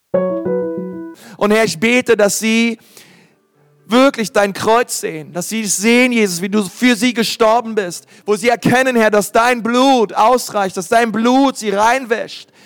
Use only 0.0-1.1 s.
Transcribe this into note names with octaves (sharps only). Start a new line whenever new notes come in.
F#3 C#5
E4
F#3 B4
E4
F#3
E4